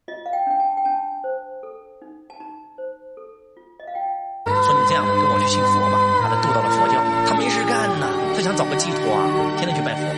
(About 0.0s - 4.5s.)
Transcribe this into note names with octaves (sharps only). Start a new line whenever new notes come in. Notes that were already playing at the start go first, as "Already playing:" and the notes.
F4 D#5
F5
G5
D4 G5
A5
G5
D4 A5
C5
A4
D#4
A5
D#4 A#5
C5
A4
F4
D#5
F5
F4 G5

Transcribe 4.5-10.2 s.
说你这样，跟我去信佛吧，把他渡到了佛教。没事干呢，他想找个寄托啊，天天去拜佛，